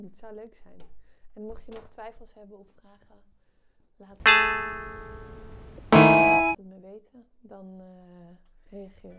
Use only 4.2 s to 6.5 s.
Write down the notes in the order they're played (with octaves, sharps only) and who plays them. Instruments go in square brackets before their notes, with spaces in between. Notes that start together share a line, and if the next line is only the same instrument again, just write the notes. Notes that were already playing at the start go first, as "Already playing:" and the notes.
[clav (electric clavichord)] A3 G#4 A5
[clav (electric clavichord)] G#2 [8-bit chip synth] D#3 A3 [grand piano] E4 [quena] G#5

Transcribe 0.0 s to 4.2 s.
Het zou leuk zijn. En mocht je nog twijfels hebben of vragen, laat